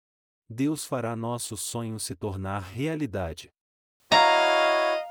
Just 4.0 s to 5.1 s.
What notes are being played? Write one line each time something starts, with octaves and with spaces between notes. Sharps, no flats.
E4 F#4 C#5 D#5 F5 A#5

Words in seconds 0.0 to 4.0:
Deus fará nosso sonho se tornar realidade.